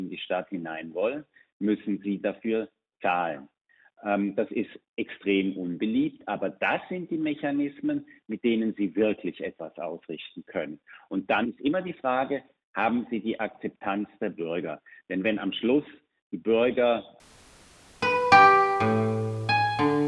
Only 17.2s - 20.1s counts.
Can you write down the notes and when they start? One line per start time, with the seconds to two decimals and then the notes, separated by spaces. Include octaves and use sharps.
18.02 B4
18.32 G4
18.80 A2
19.49 G#5
19.79 D3